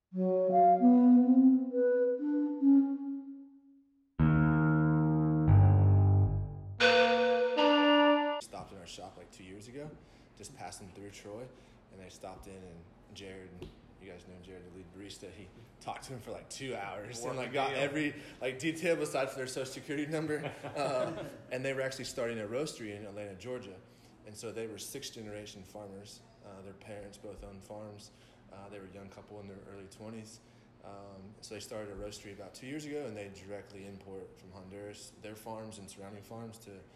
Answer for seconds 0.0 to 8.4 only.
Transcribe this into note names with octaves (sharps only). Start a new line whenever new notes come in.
F#3
F5
B3
C4
B4
D4
C#4
D#2
G1
A#3 B4
D4 A#5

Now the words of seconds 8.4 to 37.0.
stopped in our shop like two years ago, just passing through Troy, and they stopped in. And Jared, you guys know Jared, the lead barista. He talked to him for like two hours and like got every like detail besides their social security number. Uh, and they were actually starting a roastery in Atlanta, Georgia, and so they were sixth generation farmers. Uh, their parents both owned farms. Uh, they were a young couple in their early 20s. Um, so they started a roastery about two years ago, and they directly import from Honduras their farms and surrounding farms to